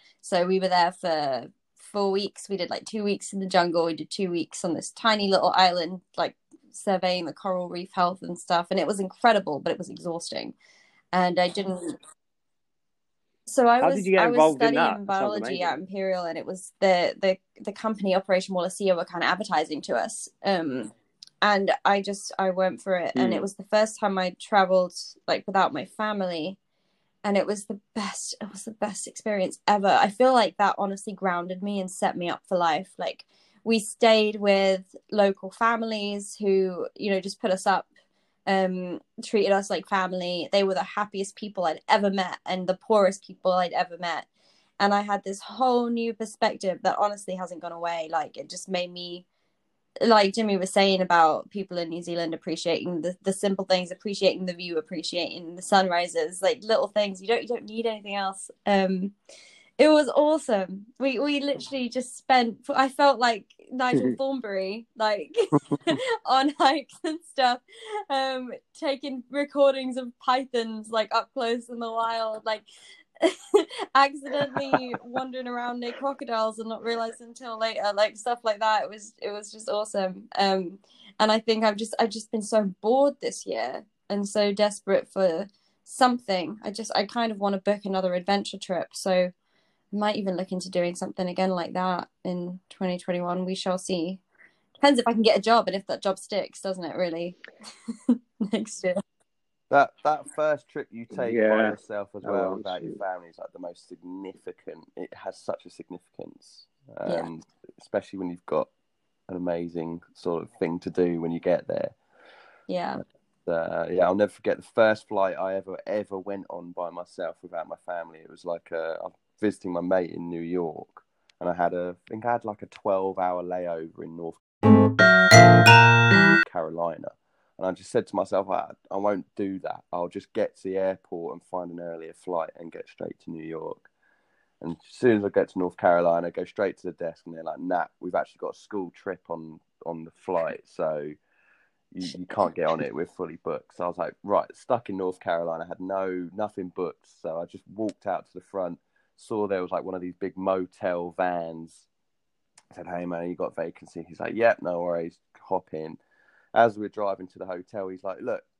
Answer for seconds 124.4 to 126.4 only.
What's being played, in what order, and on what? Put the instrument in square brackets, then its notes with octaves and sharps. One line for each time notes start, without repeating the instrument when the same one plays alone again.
[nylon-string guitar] G#2 A3 C4
[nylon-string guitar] F#3 E5 [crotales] F6 G6 A#6
[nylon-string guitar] A#2 D3 F3 [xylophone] E5 F5 B6
[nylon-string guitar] A#2 [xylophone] A#5 D#7 [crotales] F#6 G6 E7
[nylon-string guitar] E3 G3 [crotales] A#6 B6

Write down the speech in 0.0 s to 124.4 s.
So we were there for four weeks we did like two weeks in the jungle we did two weeks on this tiny little island like surveying the coral reef health and stuff and it was incredible but it was exhausting. And i didn't so i How was did you get i was studying that? That sounds biology at imperial and it was the the the company operation wallacea were kind of advertising to us. Um and I just I went for it, and Hmm. it was the first time I traveled like without my family, and it was the best. It was the best experience ever. I feel like that honestly grounded me and set me up for life. Like we stayed with local families who you know just put us up, um, treated us like family. They were the happiest people I'd ever met, and the poorest people I'd ever met. And I had this whole new perspective that honestly hasn't gone away. Like it just made me like Jimmy was saying about people in New Zealand appreciating the, the simple things, appreciating the view, appreciating the sunrises, like little things. You don't you don't need anything else. Um, it was awesome. We we literally just spent. I felt like Nigel Thornberry, like on hikes and stuff, um, taking recordings of pythons like up close in the wild, like accidentally wandering around near crocodiles and not realizing until later like stuff like that. It was it was just awesome. Um and i think i've just i've just been so bored this year and so desperate for something. I just i kind of want to book another adventure trip. So i might even look into doing something again like that in 2021 we shall see. Depends if i can get a job and if that job sticks doesn't it really? Next year That that first trip you take by yourself as Oh, well well, without your family is like the most significant. It has such a significance, Yeah. um, especially when you've got an amazing sort of thing to do when you get there. yeah Uh, yeah, I'll never forget the first flight I ever ever went on by myself without my family. It was like uh, I was visiting my mate in New York, and I had a I think I had like a twelve hour layover in North